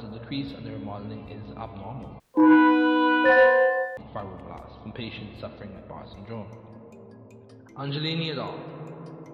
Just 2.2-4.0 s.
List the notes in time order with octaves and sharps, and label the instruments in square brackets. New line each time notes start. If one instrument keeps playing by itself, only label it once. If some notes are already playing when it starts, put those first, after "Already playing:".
[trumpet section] B3 B4 [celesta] D#4 B5
[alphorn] C5 [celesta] F#5 A6